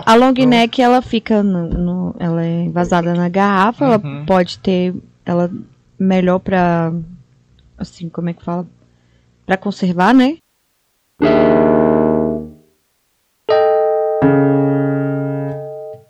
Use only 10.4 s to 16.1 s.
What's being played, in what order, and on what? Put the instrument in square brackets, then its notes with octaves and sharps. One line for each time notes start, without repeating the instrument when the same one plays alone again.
[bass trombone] D#2 [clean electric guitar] D4 G#4 E5
[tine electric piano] A4 D#5 G5
[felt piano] C#3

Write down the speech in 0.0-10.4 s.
A long neck, ela fica no, no- ela é envasada na garrafa, Uhum. ela pode ter ela melhor pra assim, como é que fala? Pra conservar, né?